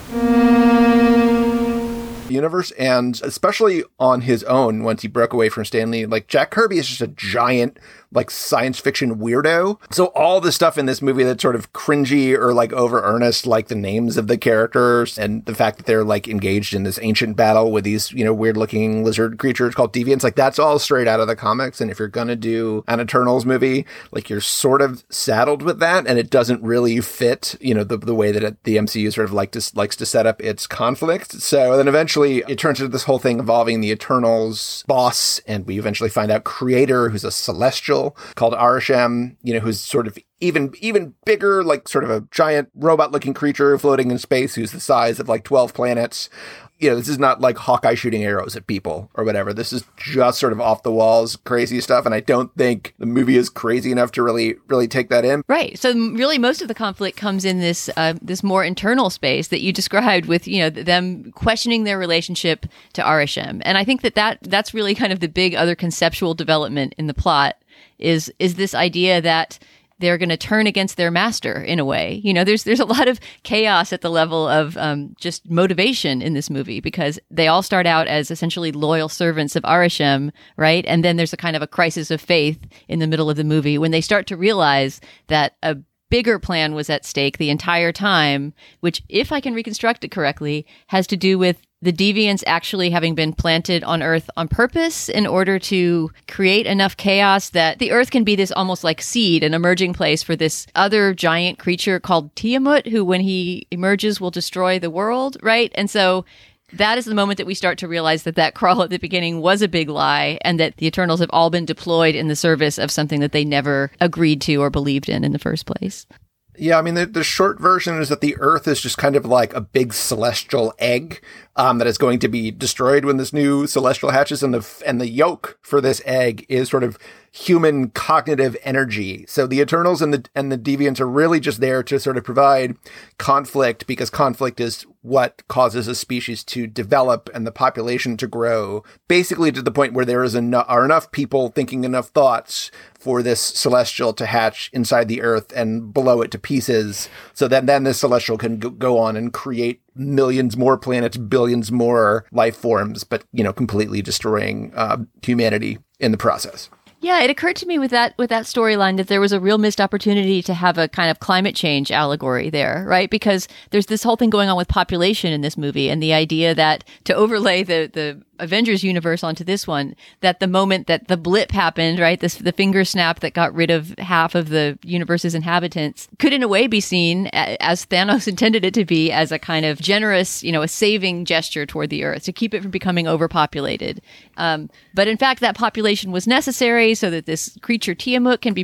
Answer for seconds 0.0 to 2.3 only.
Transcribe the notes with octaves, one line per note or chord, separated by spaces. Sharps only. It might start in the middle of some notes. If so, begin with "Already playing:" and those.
A#3 B3